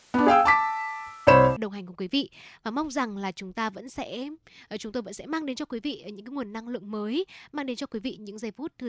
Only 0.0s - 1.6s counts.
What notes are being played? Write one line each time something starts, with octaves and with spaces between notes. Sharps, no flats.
B3 D4
G#4 F5 G5 E6
A5 D6 B6
C2 C5 C#5 B5 E7